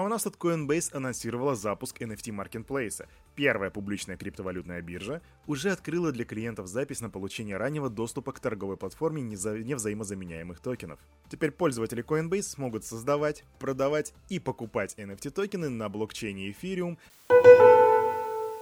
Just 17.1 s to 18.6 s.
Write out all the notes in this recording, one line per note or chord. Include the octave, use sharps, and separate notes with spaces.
B4
B4
A4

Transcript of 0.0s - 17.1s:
у нас тут Coinbase анонсировала запуск NFT маркетплейса. Первая публичная криптовалютная биржа уже открыла для клиентов запись на получение раннего доступа к торговой платформе невзаимозаменяемых токенов. Теперь пользователи Coinbase смогут создавать, продавать и покупать NFT токены на блокчейне Ethereum,